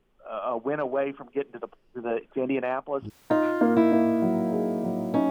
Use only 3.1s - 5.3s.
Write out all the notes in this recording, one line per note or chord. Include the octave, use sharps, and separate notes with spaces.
D#4 F4
A#3
E4
A#3
F#3
G#4
F#3
C#4 D#4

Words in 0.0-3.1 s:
a win away from getting to the to, the, to Indianapolis, mm-hmm.